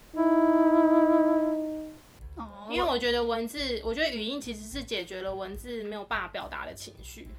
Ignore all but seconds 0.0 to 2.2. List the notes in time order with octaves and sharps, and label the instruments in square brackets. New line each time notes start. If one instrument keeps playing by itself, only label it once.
[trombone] D#4 [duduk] E4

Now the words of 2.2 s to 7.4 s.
哦因为我觉得文字，我觉得语音其实是解决了文字没有办法表达的情绪。